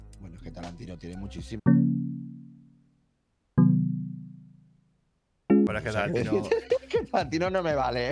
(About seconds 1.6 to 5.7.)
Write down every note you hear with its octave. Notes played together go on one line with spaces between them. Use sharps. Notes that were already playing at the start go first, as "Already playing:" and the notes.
C#3 F3 A#3 C#4
C3 D#3 F#3 B3
G#3 C#4 F4 G#4